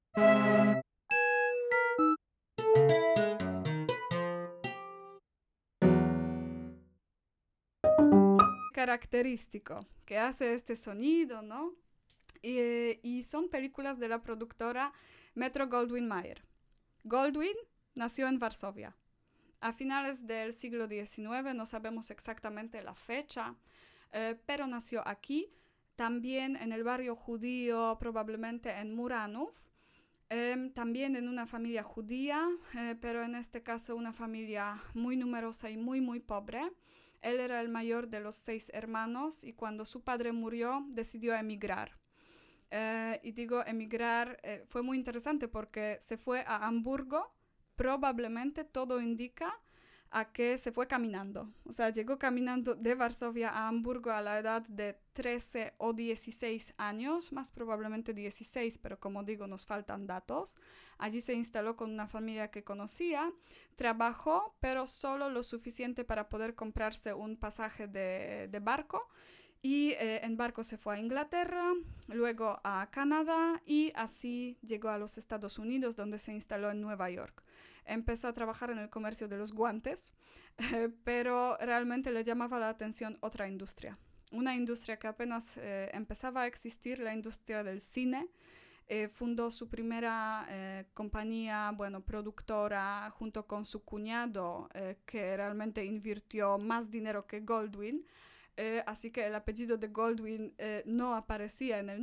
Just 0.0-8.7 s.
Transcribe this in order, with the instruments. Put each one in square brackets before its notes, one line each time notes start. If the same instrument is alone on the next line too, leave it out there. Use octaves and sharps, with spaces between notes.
[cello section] C3 E5 [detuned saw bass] G#3
[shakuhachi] B4 [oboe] G#5 [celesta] E7
[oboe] A#4 [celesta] B6
[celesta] D#4 [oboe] E6
[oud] A4
C#3
E4
G#3
F#2
D#3
B4
F3
G4
[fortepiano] E2 F#3
[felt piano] D#5
D4
G3
D#6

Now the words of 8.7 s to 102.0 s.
característico, que hace este sonido, ¿no? Y, son películas de la productora Metro Goldwyn Mayer. Goldwyn nació en Varsovia. A finales del siglo XIX, no sabemos exactamente la fecha, eh, pero nació aquí, también en el barrio judío, probablemente en Muranov, em, también en una familia judía, eh, pero en este caso una familia muy numerosa y muy, muy pobre. Él era el mayor de los seis hermanos y cuando su padre murió decidió emigrar. Eh, y digo, emigrar eh, fue muy interesante porque se fue a Hamburgo, probablemente todo indica a que se fue caminando. O sea, llegó caminando de Varsovia a Hamburgo a la edad de 13 o 16 años, más probablemente 16, pero como digo, nos faltan datos. Allí se instaló con una familia que conocía, trabajó, pero solo lo suficiente para poder comprarse un pasaje de, de barco. Y eh, en barco se fue a Inglaterra, luego a Canadá y así llegó a los Estados Unidos, donde se instaló en Nueva York empezó a trabajar en el comercio de los guantes, pero realmente le llamaba la atención otra industria. Una industria que apenas eh, empezaba a existir, la industria del cine. Eh, fundó su primera eh, compañía, bueno, productora, junto con su cuñado, que realmente invirtió más dinero que Goldwyn. Así que el apellido de Goldwyn no aparecía en el